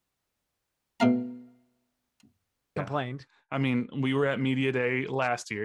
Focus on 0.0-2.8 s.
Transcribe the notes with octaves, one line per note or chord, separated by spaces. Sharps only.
B2 A3 F5 A#5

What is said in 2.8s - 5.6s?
complained. I mean, we were at media day last year.